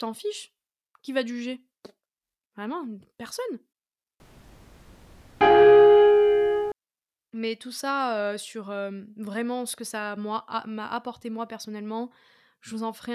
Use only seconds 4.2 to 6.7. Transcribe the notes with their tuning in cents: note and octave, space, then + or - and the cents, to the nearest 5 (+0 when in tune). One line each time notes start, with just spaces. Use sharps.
F4 +0 G#4 +0 G5 +0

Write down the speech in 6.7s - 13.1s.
Mais tout ça euh, sur euh, vraiment ce que ça m'a apporté moi personnellement, je vous en ferai